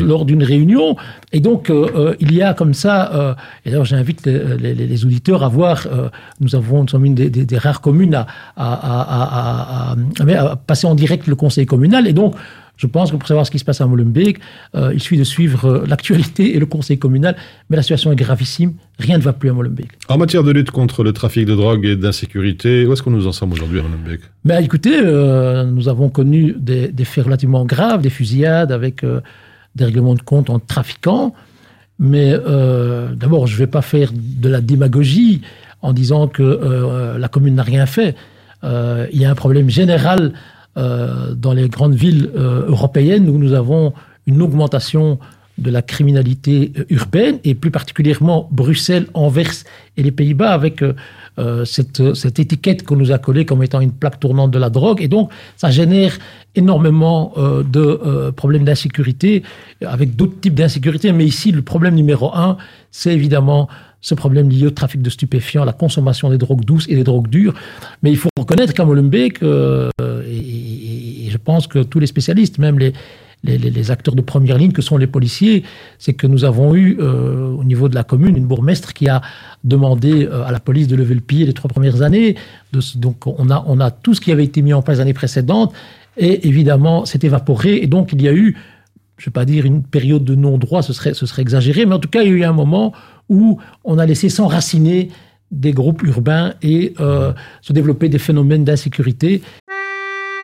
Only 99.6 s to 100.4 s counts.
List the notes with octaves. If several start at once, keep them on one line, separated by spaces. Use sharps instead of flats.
G4